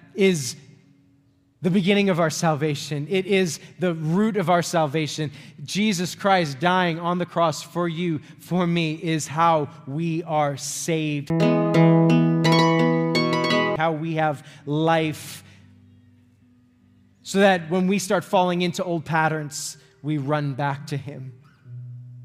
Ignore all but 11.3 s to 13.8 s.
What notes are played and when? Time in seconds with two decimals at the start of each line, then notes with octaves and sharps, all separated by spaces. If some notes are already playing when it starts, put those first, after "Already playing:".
Already playing: E3
11.40 G#3 B3
11.74 E3
12.10 B3
12.44 E3 B5
12.52 C#6
12.59 B5
12.79 B3
13.15 B2 C#6
13.33 B5
13.44 C#6
13.50 G#3 B3 B5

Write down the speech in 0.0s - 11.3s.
is the beginning of our salvation. It is the root of our salvation. Jesus Christ dying on the cross for you, for me, is how we are saved,